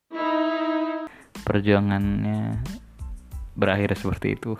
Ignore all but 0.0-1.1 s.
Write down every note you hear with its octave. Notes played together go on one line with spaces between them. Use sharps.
D#4 E4